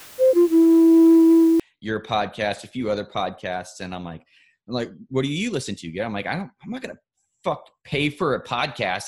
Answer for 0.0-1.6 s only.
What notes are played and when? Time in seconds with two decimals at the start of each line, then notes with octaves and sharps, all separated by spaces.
0.19 C5
0.35 F4
0.50 E4